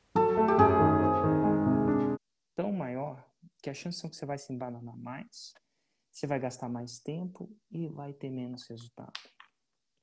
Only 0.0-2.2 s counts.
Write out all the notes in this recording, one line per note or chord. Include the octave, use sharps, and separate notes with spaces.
F#3 A4
A3
G4
F#2 G#4
D#3
C4
D#3
G#3
C3
D4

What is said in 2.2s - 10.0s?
tão maior que a chance são que você vai se embananar mais, você vai gastar mais tempo e vai ter menos resultado.